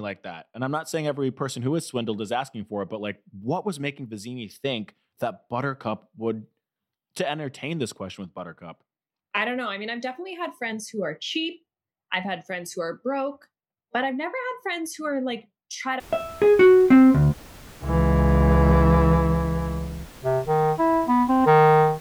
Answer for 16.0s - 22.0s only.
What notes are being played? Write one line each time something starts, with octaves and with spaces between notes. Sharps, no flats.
E5
G#4
F#4
C4
D2
C#2 E3
C3
D#3
E4
B3
C4
D#3